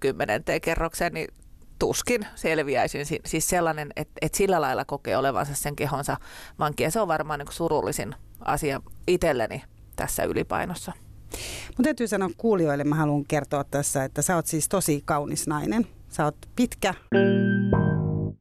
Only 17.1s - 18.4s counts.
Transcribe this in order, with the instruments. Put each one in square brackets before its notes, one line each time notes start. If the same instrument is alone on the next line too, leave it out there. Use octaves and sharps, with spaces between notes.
[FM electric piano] A#2 G3 G6
[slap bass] G#1 F#2 D#3